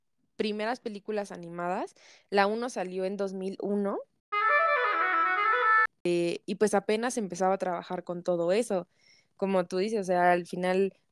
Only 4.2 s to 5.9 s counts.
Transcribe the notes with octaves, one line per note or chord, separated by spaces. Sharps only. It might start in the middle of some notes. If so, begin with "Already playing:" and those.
G#4
A4
D5
E5
D5
B4
G#4
E4
F#4
E4
F#4
G#4
A4
B4
A4